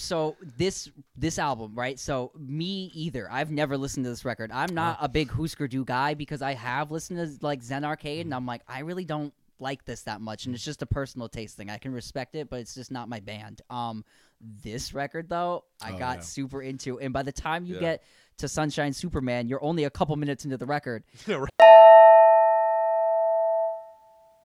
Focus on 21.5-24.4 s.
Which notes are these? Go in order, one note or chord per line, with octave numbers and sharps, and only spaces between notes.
E5 A5